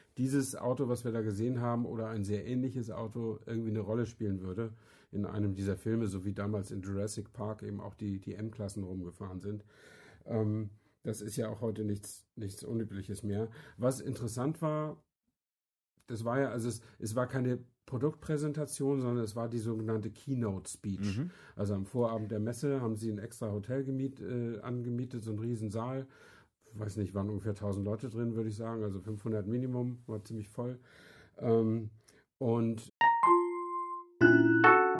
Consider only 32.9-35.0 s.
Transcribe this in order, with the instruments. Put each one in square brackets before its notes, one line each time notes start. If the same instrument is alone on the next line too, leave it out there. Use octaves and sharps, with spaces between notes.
[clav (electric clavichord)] A#5
[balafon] F4 A5 [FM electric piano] C6
[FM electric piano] A#2 E4 F#6 [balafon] C#4 D4 F4
[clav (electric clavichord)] F#4 A4